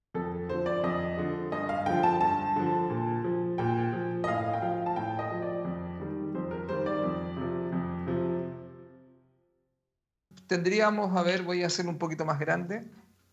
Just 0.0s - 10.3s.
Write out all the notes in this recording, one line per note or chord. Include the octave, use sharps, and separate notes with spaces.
F2 A4
D3 F3 C5
D5
F2 D#5
D3 F3
G2 D#5
F5
D3 F3 G5
A5
G2 A5
D3 F3
A#2
F3
A#2 G5
F3
D#5
A2 F5
G5
F3 F5
A5
A2 G5
D#5
F3
D5
F2
D#3 G3
F2 C5
A#4
D#3 G3 C5
D5
F2
C3 F3
F2
C3 F3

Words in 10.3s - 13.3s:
tendríamos, a ver, voy a hacer un poquito más grande.